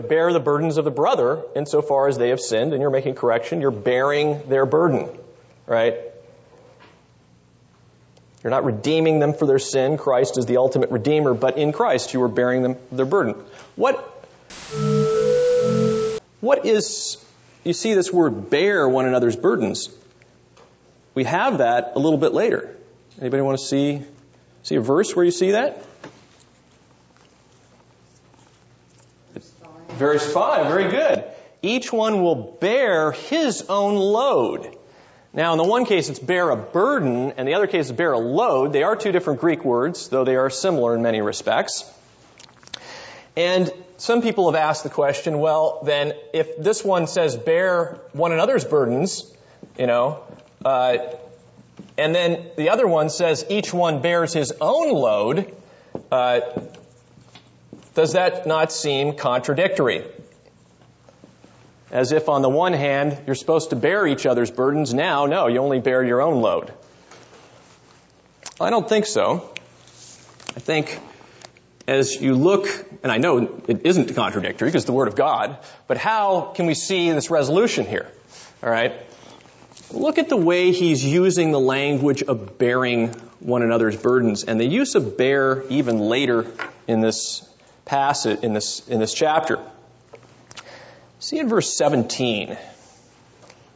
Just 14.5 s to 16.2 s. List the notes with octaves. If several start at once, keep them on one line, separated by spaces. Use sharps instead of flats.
D3 G#3 A4
B4
C3 F3 A3 A4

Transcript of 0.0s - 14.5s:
bear the burdens of the brother insofar as they have sinned and you're making correction. You're bearing their burden, right? You're not redeeming them for their sin. Christ is the ultimate redeemer, but in Christ you are bearing them their burden. What,